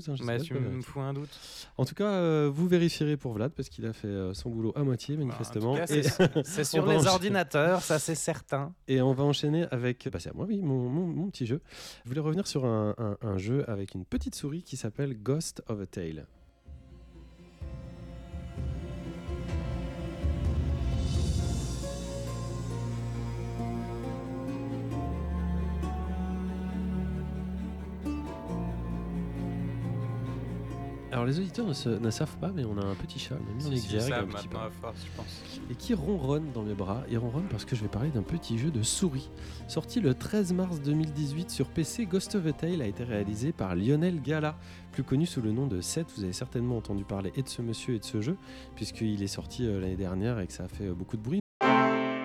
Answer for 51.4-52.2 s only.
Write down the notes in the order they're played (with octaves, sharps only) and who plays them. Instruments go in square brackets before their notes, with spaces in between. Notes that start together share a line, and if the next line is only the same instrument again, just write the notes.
[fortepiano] C3 A3 C4 G4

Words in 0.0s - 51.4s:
Hein, je sais Bah, pas, tu me vérifier. fous un doute. En tout cas, euh, vous vérifierez pour Vlad parce qu'il a fait euh, son boulot à moitié manifestement. Bah, Et- c'est- sur les enchaîner. ordinateurs, ça c'est certain. Et on va enchaîner avec. Bah, c'est à moi, oui, mon, mon- mon petit jeu. Je voulais revenir sur un, un- un jeu avec une petite souris qui s'appelle Ghost of a Tale. Alors les auditeurs ne, se- ne savent pas, mais on a un petit chat, on a mis en exergue un petit peu. à force, je pense. Et qui ronronne dans mes bras. Il ronronne parce que je vais parler d'un petit jeu de souris. Sorti le 13 mars 2018 sur PC, Ghost of a Tale a été réalisé par Lionel Gala, plus connu sous le nom de Seth. Vous avez certainement entendu parler et de ce monsieur et de ce jeu, puisqu'il est sorti euh, l'année dernière et que ça a fait euh, beaucoup de bruit.